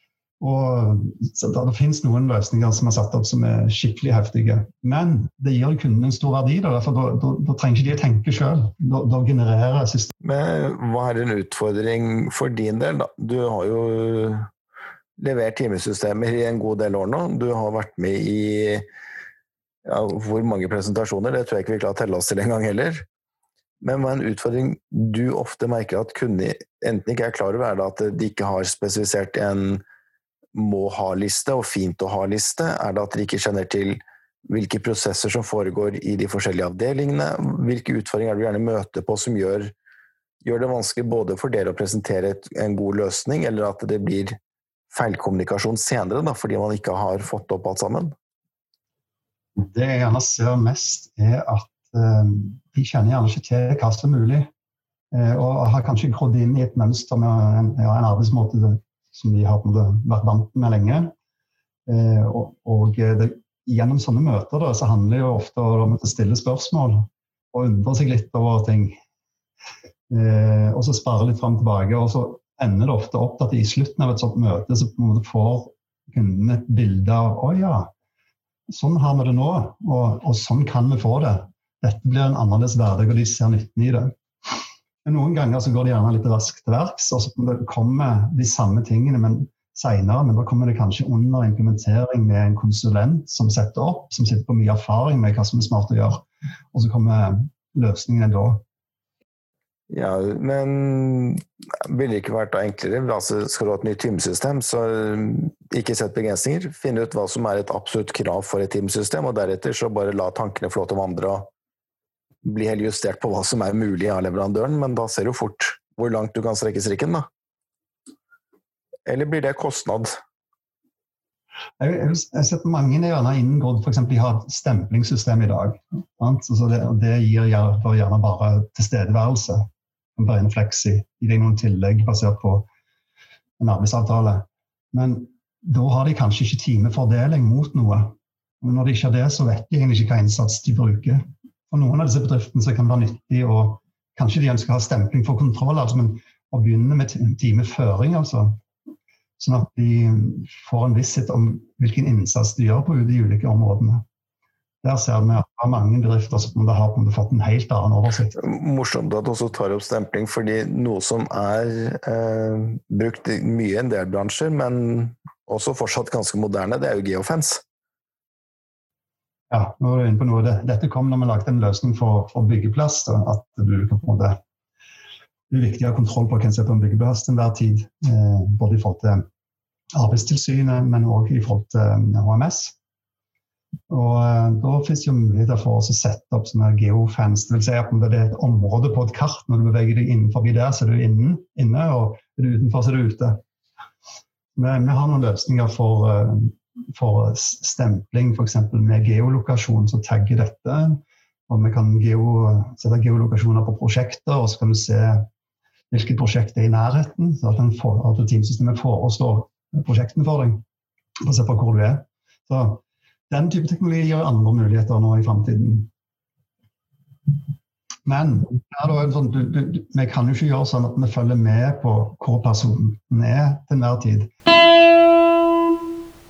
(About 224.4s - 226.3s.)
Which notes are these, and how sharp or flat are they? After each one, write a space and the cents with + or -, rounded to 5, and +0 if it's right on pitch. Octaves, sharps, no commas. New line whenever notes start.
E4 +35